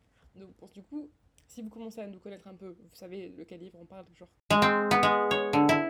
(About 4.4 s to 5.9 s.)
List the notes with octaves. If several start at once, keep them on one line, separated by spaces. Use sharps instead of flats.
G#3
C4
B3
G#3
C#5
D3
E4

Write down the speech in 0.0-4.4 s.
Donc, du coup, si vous commencez à nous connaître un peu, vous savez lequel livre on parle, genre